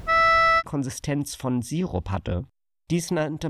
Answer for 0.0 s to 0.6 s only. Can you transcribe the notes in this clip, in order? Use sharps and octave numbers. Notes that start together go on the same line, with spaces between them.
E5